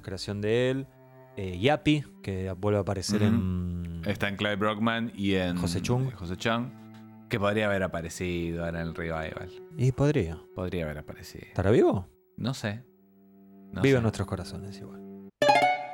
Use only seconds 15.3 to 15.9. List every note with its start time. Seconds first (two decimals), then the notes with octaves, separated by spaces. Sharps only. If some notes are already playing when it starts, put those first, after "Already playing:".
15.42 D5
15.48 G#5
15.55 F5
15.62 F#5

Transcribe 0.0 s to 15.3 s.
Creación de él. Eh, Yapi, que vuelve a aparecer en. Está en Clive Brockman y en José Chung. José Chung, que podría haber aparecido ahora en el revival. Y podría. Podría haber aparecido. ¿Estará vivo? No sé. No Vive sé. en nuestros corazones igual.